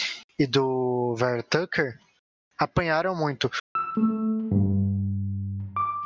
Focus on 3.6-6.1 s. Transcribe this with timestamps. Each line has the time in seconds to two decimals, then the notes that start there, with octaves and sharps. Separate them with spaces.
3.75 E6
3.97 A3
4.51 G2
5.76 D6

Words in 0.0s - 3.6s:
e do Vera Tucker apanharam muito.